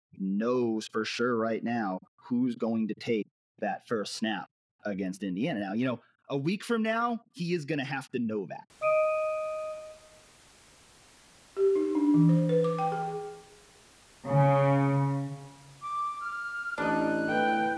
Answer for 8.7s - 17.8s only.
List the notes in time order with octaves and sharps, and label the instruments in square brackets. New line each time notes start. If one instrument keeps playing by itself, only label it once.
[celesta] D#5 D#6 D7 D#7
[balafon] G4
D#4
D4
E3
C5
B4
D6
G5
G#4
[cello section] C#3
[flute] D6
F6
[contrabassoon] A1 [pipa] D4 D#4 [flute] F#6
[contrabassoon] A2 [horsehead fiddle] B4 G5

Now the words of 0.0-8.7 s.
knows for sure right now who's going to take that first snap against Indiana. Now, you know, a week from now, he is going to have to know that,